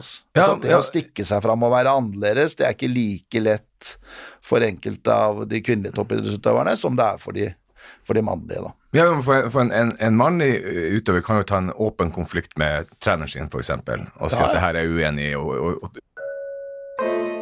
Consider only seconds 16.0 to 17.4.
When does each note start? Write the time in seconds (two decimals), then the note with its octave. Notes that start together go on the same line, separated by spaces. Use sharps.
16.17 A#4 C#5 D#5 F#6
16.99 A3 F4 G4 A4 C5 D#5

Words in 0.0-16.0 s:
Altså. Ja, altså det ja. å stikke seg fram og være annerledes, det er ikke like lett for enkelte av de kvinnelige toppidrettsutøverne som det er for de, for de mannlige. da. Ja, for, en, en, en mannlig utøver kan jo ta en åpen konflikt med treneren sin, f.eks., og si Ja, at det her er uenig i, og, og, og,